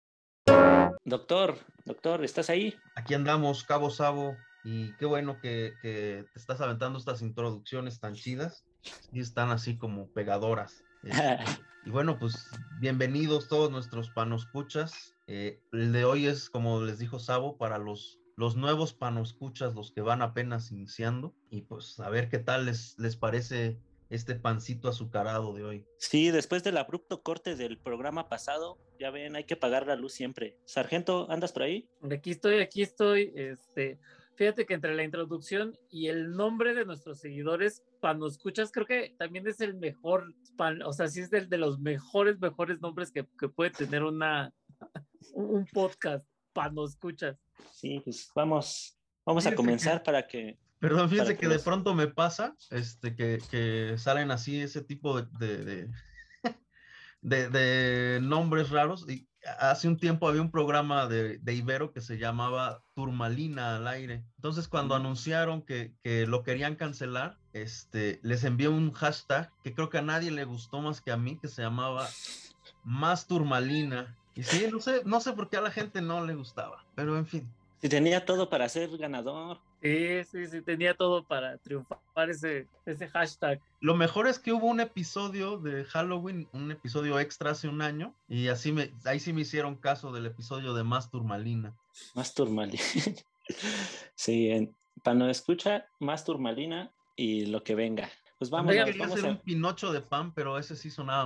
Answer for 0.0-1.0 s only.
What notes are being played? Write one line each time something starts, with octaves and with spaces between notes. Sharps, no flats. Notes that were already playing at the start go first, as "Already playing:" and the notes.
G#1 F2 C#4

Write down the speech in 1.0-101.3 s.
Doctor, doctor, ¿estás ahí? Aquí andamos, Cabo Sabo, y qué bueno que, que te estás aventando estas introducciones tan chidas y están así como pegadoras. Este, y bueno, pues bienvenidos todos nuestros panoscuchas. Eh, el de hoy es, como les dijo Sabo, para los, los nuevos panoscuchas, los que van apenas iniciando. Y pues a ver qué tal les, les parece este pancito azucarado de hoy. Sí, después del abrupto corte del programa pasado, ya ven, hay que pagar la luz siempre. Sargento, ¿andas por ahí? Aquí estoy, aquí estoy. Este, fíjate que entre la introducción y el nombre de nuestros seguidores, cuando escuchas, creo que también es el mejor, pan, o sea, sí es el de los mejores, mejores nombres que, que puede tener una, un podcast, cuando escuchas. Sí, pues vamos, vamos a comenzar que- para que... Perdón, fíjense que de pronto me pasa este, que, que salen así ese tipo de, de, de, de- de nombres raros. Y hace un tiempo había un programa de, de Ibero que se llamaba Turmalina al aire. Entonces, cuando anunciaron que, que lo querían cancelar, este, les envié un hashtag que creo que a nadie le gustó más que a mí, que se llamaba Más Turmalina. Y sí, no sé, no sé por qué a la gente no le gustaba, pero en fin. Si tenía todo para ser ganador. Sí, sí, sí, tenía todo para triunfar ese, ese hashtag. Lo mejor es que hubo un episodio de Halloween, un episodio extra hace un año, y así me, ahí sí me hicieron caso del episodio de Más Turmalina. Más turmalina. sí, en, para no escucha, más turmalina y lo que venga. Pues vamos, También a, quería vamos hacer un pinocho de pan, pero ese sí sonaba